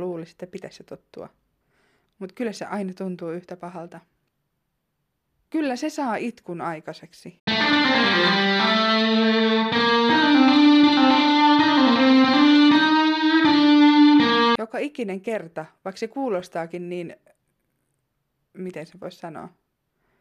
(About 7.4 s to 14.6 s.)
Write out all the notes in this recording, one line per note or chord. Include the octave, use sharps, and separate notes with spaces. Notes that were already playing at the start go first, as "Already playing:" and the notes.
A3
D4
D4
C4
A#3
G3
F3
G3
A3
A#3
D#4
D4
C4
D4
D4
C4
D4
D#4
D4
C4
A#3
C4
C4
D4
D#4
D4
A#3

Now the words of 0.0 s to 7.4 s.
luulisi, että pitäisi tottua. Mutta kyllä se aina tuntuu yhtä pahalta. Kyllä se saa itkun aikaiseksi.